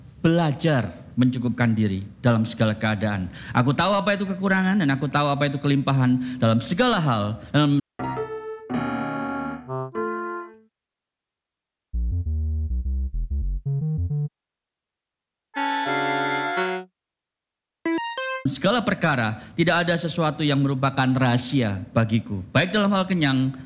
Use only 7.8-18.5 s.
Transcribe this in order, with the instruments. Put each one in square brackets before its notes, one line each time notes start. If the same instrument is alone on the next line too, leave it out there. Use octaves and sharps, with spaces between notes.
[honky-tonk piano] C2 A#5
A4
[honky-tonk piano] D#2 B2 [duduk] C#4
[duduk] C3
[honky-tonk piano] A3 [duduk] F4
[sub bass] A#1
F2
D#2
B1
C2
E1
C#2
F#1
C#3
D#3
F2
D3
[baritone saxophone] C#4 [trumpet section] E4 A4 B4 [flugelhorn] A5
[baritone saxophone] C#3 [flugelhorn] D4 [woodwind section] F#4 F5
[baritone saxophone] F#3
[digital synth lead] E4
A#5
C5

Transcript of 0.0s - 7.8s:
belajar mencukupkan diri dalam segala keadaan. Aku tahu apa itu kekurangan dan aku tahu apa itu kelimpahan dalam segala hal, dalam